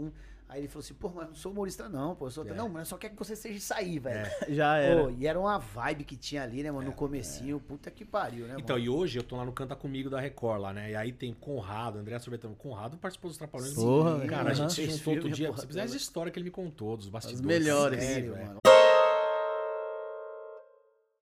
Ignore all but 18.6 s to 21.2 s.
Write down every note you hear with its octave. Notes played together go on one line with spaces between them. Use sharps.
A4 A#4 C5 C#5 D#5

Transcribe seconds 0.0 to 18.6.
um. Aí ele falou assim, pô, mas eu não sou humorista, não, pô. Eu sou... É. Não, mas só quer que você seja isso aí, velho. Já era. Pô, e era uma vibe que tinha ali, né, mano, no comecinho. Puta que pariu, né, Então, mano? e hoje eu tô lá no Canta Comigo da Record lá, né? E aí tem Conrado, André Sorvetano. Conrado participou dos Trapalhões. Porra, cara, a gente se Fez juntou outro dia. porra, Se fizer essa dela. história que ele me contou, dos bastidores. melhores. Sério, velho. mano.